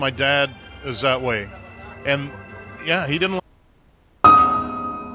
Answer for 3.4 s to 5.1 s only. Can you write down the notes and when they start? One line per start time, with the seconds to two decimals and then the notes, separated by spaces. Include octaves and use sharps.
4.24 D#6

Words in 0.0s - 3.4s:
My dad is that way. And yeah, he didn't.